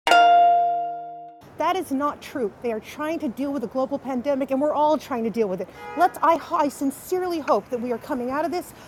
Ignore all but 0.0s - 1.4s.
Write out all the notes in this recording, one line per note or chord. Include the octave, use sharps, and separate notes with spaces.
D#3 F5